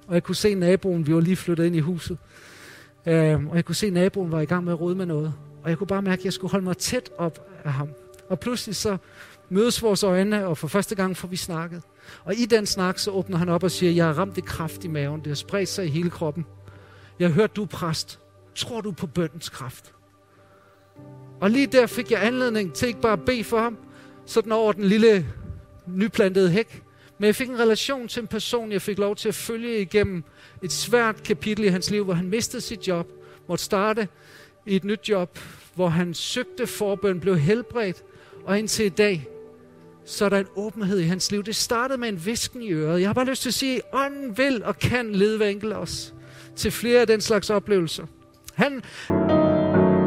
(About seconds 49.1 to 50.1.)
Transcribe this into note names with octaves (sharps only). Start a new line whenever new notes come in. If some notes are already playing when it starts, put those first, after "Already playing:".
Already playing: G1 F#2 D#3 F#3 A3 E4
G1 D#4
F#2 D#3 F#3 A3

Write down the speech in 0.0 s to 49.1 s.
Og jeg kunne se naboen, vi var lige flyttet ind i huset. Øh, og jeg kunne se, at naboen var i gang med at rode med noget. Og jeg kunne bare mærke, at jeg skulle holde mig tæt op af ham. Og pludselig så mødes vores øjne, og for første gang får vi snakket. Og i den snak, så åbner han op og siger, jeg har ramt det kraft i maven. Det har spredt sig i hele kroppen. Jeg har hørt, du er præst. Tror du på bøndens kraft? Og lige der fik jeg anledning til ikke bare at bede for ham, sådan over den lille nyplantede hæk, men jeg fik en relation til en person, jeg fik lov til at følge igennem et svært kapitel i hans liv, hvor han mistede sit job, måtte starte i et nyt job, hvor han søgte forbøn, blev helbredt, og indtil i dag, så er der en åbenhed i hans liv. Det startede med en visken i øret. Jeg har bare lyst til at sige, at ånden vil og kan lede hver enkelt os til flere af den slags oplevelser. Han,